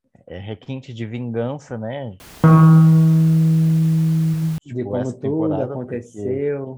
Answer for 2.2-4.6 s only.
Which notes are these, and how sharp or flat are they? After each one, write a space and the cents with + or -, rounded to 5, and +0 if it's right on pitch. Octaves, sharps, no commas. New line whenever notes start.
E3 -45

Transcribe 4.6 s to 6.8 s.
Tipo, de como essa temporada aconteceu.